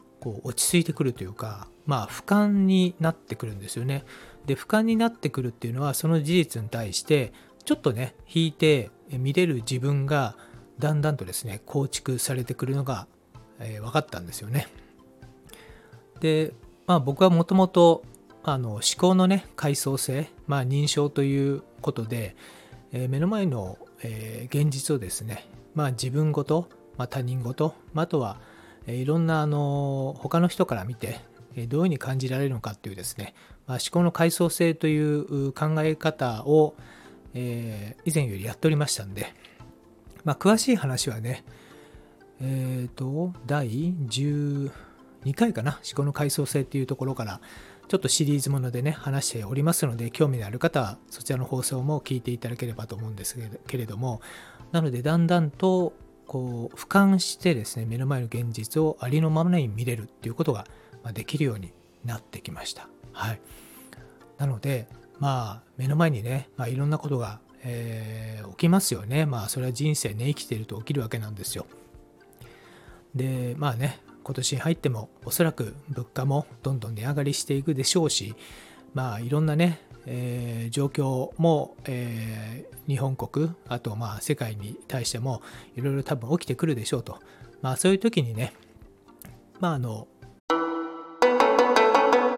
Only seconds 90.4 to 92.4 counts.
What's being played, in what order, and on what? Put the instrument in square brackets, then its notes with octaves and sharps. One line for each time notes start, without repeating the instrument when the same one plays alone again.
[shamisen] E3
B3
A3 C#4
B3
A3
A3 C#4
B3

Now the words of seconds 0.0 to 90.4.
こう落ち着いてくるというかまあ俯瞰になってくるんですよね。で俯瞰になってくるっていうのはその事実に対してちょっとね引いて見れる自分がだんだんとですね構築されてくるのが、えー分かったんですよね。でまあ僕はもともと思考のね階層性、まあ、認証ということで、えー目の前の、えー現実をですね、まあ、自分ごと、まあ、他人ごと、まああとは、えーいろんなあの他の人から見て、どういうふうに感じられるのかっていうですね、まあ、思考の階層性という考え方を、えー以前よりやっておりましたんで、まあ、詳しい話はね、えっ、と、第12 回かな思考の階層性っていうところからちょっとシリーズものでね話しておりますので興味のある方はそちらの放送も聞いていただければと思うんですけれどもなのでだんだんとこう俯瞰してですね目の前の現実をありのままに見れるっていうことができるようになってきました。はい。なのでまあ目の前にね、まあ、いろんなことが、えー、起きますよね。まあそれは人生ね生きてると起きるわけなんですよ。でまあね今年入ってもおそらく物価もどんどん値上がりしていくでしょうしまあいろんなね、えー、状況も、えー、日本国あとまあ世界に対してもいろいろ多分起きてくるでしょうと。まあそういう時にねまああの